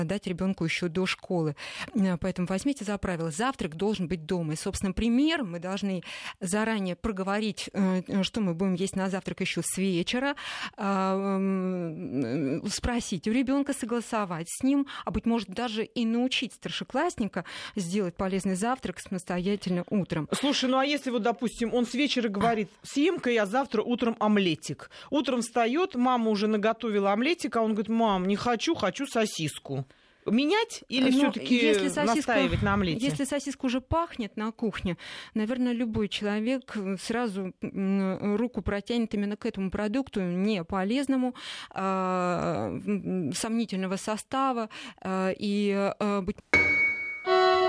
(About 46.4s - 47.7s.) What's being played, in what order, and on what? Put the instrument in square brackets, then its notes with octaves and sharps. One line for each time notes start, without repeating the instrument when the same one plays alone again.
[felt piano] C#7
[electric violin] F#4 E5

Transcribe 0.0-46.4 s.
дать ребенку еще до школы. Поэтому возьмите за правило, завтрак должен быть дома. И, собственно, пример мы должны заранее проговорить, э, что мы будем есть на завтрак еще с вечера, а, спросить у ребенка, согласовать с ним, а быть может даже и научить старшеклассника сделать полезный завтрак самостоятельно утром. Слушай, ну а если вот, допустим, он с вечера говорит, съем-ка я завтра утром омлетик. Утром встает, мама уже наготовила омлетик, а он говорит, мам, не хочу, хочу сосиску менять или ну, все-таки настаивать на омлете? Если сосиска уже пахнет на кухне, наверное, любой человек сразу руку протянет именно к этому продукту, не полезному, а, сомнительного состава а, и, а, быть